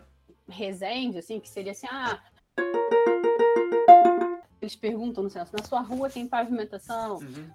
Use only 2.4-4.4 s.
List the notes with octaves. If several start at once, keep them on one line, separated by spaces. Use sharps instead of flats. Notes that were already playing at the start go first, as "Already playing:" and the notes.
F4 C#5
A#4
A#4
F4
A#4
A#4
F4
A#4
F4 F5
F4
F4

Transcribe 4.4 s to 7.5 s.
eles perguntam no censo, na sua rua tem pavimentação, uhum.